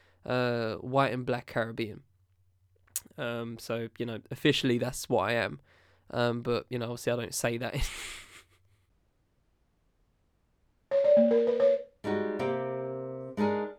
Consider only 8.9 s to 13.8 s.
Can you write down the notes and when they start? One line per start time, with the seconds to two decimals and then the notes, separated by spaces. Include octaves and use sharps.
10.91 C#5
11.04 D5
11.17 A#3
11.31 A#4
11.47 B4
11.60 C#5
12.04 G3 G#3 D#4 F#4
12.39 C3 A#3 C4 G4
13.37 G#3 D4 D#4 G#4 A#4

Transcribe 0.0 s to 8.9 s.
uh, white and black Caribbean. Um, so, you know, officially that's what I am. Um, but, you know, obviously, I don't say that. In